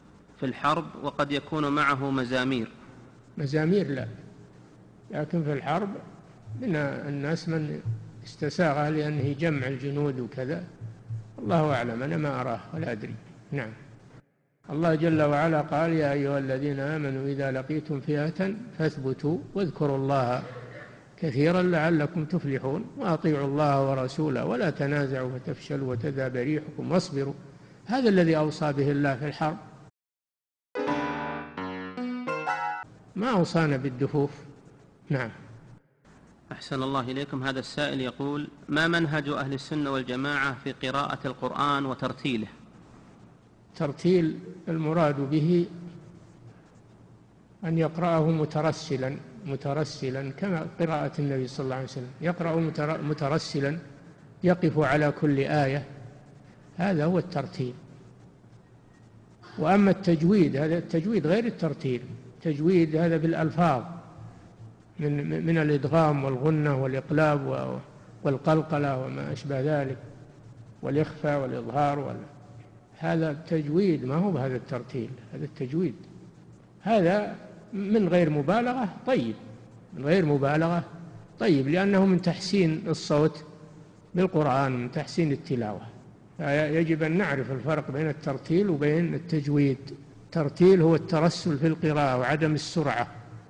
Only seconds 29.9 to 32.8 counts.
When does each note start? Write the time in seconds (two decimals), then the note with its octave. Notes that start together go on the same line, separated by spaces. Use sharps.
30.75 C4 D4 G#4 B4
30.87 D#2 C#3 D4 B5
31.57 F#2
31.97 B3
32.27 D#3 C5 C6 F6 E7
32.47 F#5 G#5 A#5 E6 F#6 B6